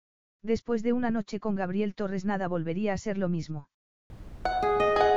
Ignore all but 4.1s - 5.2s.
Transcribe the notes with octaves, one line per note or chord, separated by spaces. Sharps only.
F#5
G#4
D#5
G#4 F#5